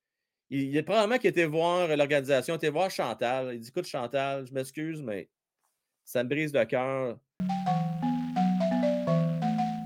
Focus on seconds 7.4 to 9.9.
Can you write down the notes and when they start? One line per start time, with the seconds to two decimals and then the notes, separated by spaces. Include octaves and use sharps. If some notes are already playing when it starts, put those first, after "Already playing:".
Already playing: D3 F#3
7.49 G5
7.66 E3 F#5
8.02 B3
8.36 F#3 F#5
8.60 E5
8.71 B3
8.83 D5
9.07 E3 E5
9.42 A3 F#5
9.58 F#5